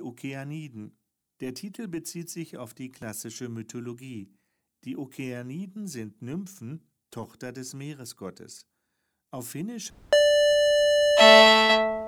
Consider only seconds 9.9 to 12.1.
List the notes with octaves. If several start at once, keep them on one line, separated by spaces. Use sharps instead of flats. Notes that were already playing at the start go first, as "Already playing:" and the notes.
D5
A3 E5